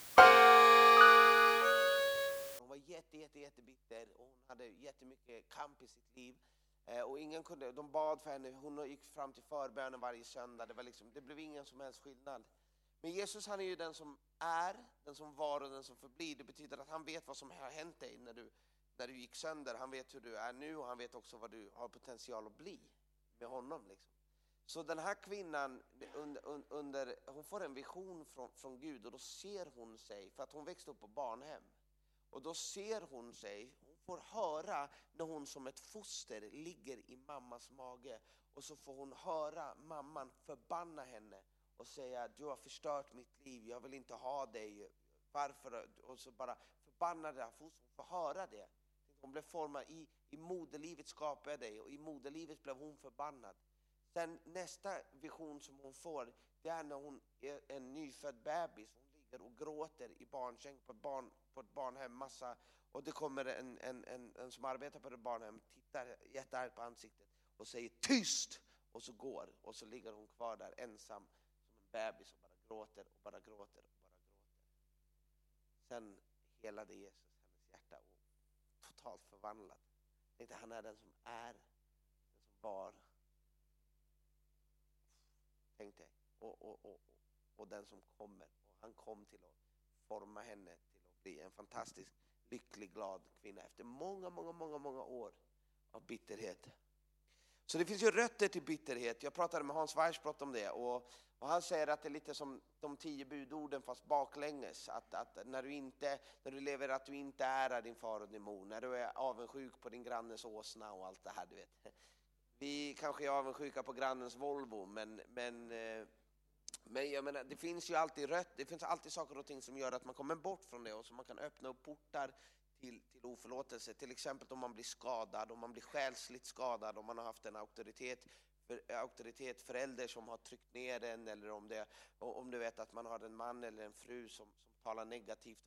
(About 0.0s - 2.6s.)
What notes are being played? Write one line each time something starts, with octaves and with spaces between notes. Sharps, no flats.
A#3 G#4 C5 F#5 D6 F6
D#6 F#6
C#5